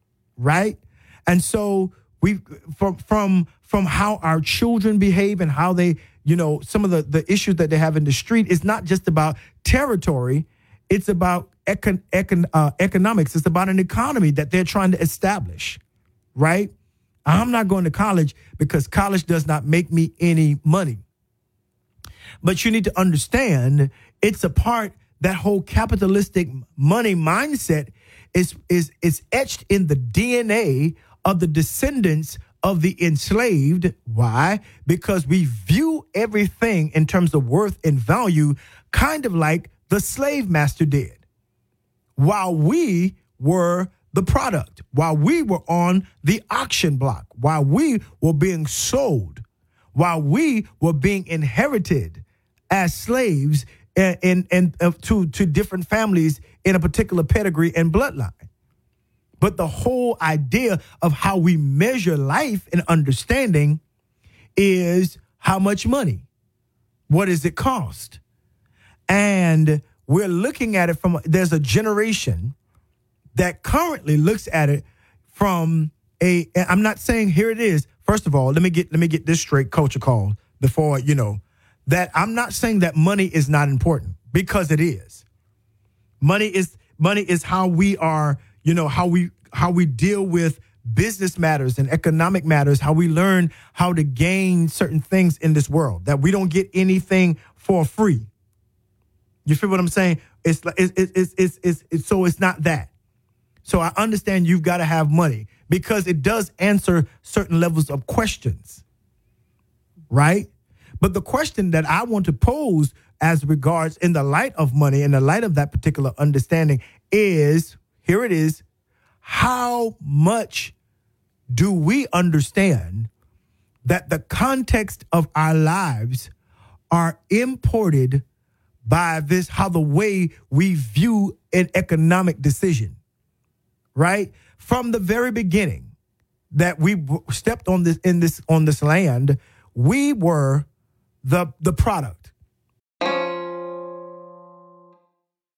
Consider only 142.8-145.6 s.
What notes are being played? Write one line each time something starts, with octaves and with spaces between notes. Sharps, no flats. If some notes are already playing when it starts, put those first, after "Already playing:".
F3 C#4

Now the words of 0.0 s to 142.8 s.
Right? And so we from from from how our children behave and how they, you know, some of the the issues that they have in the street it's not just about territory, it's about econ, econ, uh, economics. It's about an economy that they're trying to establish, right? I'm not going to college because college does not make me any money. But you need to understand it's a part that whole capitalistic money mindset is is is etched in the DNA of the descendants of the enslaved. Why? Because we view everything in terms of worth and value kind of like the slave master did. While we were the product, while we were on the auction block, while we were being sold, while we were being inherited as slaves in, in, in uh, to, to different families in a particular pedigree and bloodline. But the whole idea of how we measure life and understanding is how much money? What does it cost? And we're looking at it from, there's a generation that currently looks at it from a, I'm not saying here it is. First of all, let me get, let me get this straight culture call before, you know, that I'm not saying that money is not important because it is. Money is, money is how we are you know how we how we deal with business matters and economic matters how we learn how to gain certain things in this world that we don't get anything for free you feel what i'm saying it's like it's it's it's, it's, it's so it's not that so i understand you've got to have money because it does answer certain levels of questions right but the question that i want to pose as regards in the light of money in the light of that particular understanding is here it is. How much do we understand that the context of our lives are imported by this how the way we view an economic decision right? From the very beginning that we stepped on this in this on this land we were the the product.